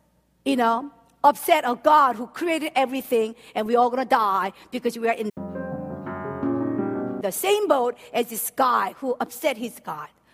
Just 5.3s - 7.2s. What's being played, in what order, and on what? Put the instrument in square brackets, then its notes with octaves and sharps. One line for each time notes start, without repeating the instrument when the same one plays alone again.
[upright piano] F2 [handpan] G3
[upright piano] C4
D3
F#2
F#2
C#3
[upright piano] A#2 [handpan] C#4
[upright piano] D#4
G3
B2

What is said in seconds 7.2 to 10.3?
the same boat as this guy who upset his God.